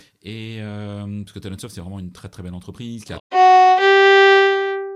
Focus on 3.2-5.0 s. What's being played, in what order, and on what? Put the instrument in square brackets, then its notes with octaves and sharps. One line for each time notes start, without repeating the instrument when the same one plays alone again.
[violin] F#4
G4